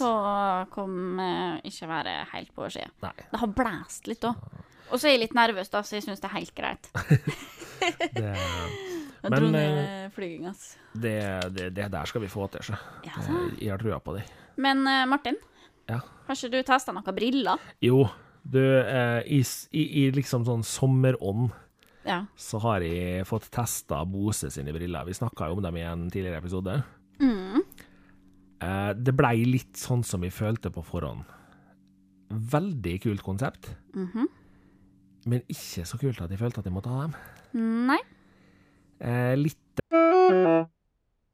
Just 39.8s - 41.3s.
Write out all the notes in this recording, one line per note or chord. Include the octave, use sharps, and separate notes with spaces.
E4
F#4
F#3
E3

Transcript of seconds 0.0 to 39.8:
Så kom eh, ikke været helt på vår side. Nei. Det har blæst litt òg. Og så er jeg litt nervøs, da, så jeg syns det er helt greit. Det, Men, eh, ned altså. det, det, det der skal vi få til, så. Ja. Jeg har trua på det. Men eh, Martin, Ja. har ikke du testa noen briller? Jo, du, eh, i, i, i liksom sånn sommerånd Ja. så har jeg fått testa Bose sine briller. Vi snakka jo om dem i en tidligere episode. Mm. Eh, det blei litt sånn som vi følte på forhånd. Veldig kult konsept, Mhm. men ikke så kult at jeg følte at jeg måtte ha dem. Nei. Eh, litt